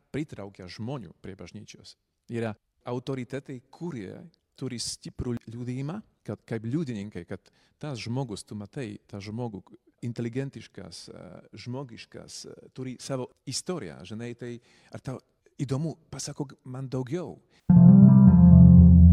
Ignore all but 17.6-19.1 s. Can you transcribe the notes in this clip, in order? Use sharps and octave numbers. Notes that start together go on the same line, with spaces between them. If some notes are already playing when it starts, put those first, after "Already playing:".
F3
C3
G3
C3
G3
E2 F3
C3
E2